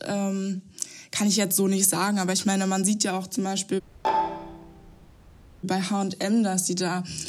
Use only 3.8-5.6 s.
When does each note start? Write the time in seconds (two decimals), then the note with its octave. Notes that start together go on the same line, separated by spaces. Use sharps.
4.05 E3 G3 A5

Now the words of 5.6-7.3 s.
bei H&M, dass sie da